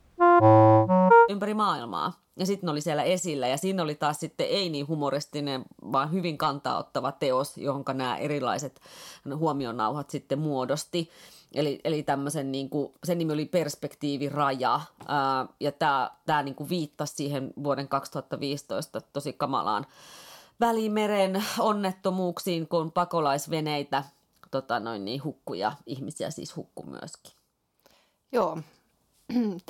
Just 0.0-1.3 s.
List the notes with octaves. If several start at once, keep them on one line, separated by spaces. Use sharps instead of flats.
F4
A2
F#3
A#4